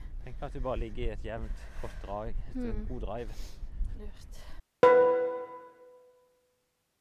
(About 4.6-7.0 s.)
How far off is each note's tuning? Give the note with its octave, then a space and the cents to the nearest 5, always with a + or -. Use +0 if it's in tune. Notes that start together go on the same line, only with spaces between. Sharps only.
B4 +15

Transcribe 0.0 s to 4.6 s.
Tenk at du bare ligger i et jevnt, godt drag, et Mm. god drive. Lurt.